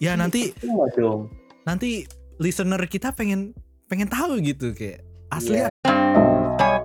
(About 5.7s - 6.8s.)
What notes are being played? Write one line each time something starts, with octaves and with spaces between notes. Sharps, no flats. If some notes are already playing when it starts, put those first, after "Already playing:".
G2 C4
B1 D#5 E5
G3 C#5 G#5